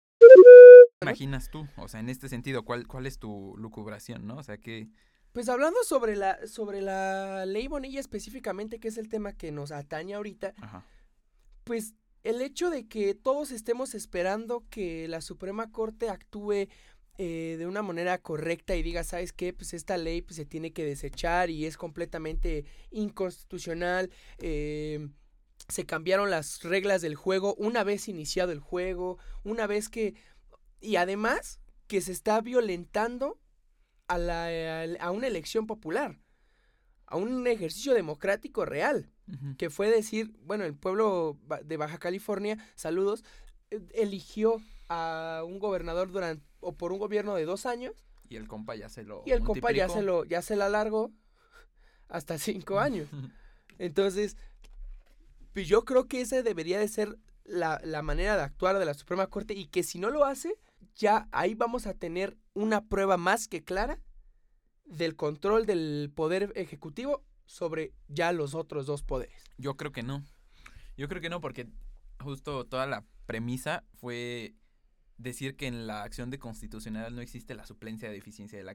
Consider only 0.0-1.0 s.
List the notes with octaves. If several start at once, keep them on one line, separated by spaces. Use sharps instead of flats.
A#4
C5
F#4
B4